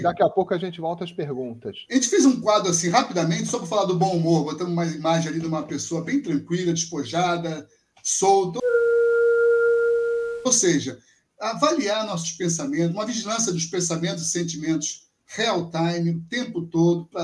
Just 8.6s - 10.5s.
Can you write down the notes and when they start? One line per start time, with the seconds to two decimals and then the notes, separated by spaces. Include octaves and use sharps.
8.61 B4
8.68 A#4